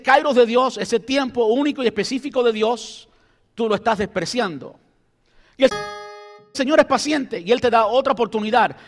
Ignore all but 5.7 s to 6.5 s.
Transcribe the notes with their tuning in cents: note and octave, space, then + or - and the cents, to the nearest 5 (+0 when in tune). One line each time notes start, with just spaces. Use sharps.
G#4 +0 D#5 -30 G#5 +0